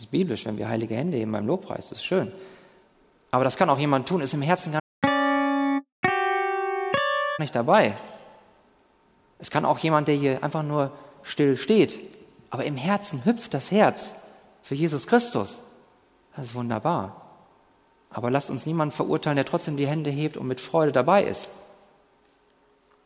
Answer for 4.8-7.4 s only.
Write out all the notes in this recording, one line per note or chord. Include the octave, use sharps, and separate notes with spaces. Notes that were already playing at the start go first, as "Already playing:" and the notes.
C#4 D5
F#4 G4
C#5 D5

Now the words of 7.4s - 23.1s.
nicht dabei. Es kann auch jemand, der hier einfach nur still steht, aber im Herzen hüpft das Herz für Jesus Christus. Das ist wunderbar. Aber lasst uns niemanden verurteilen, der trotzdem die Hände hebt und mit Freude dabei ist.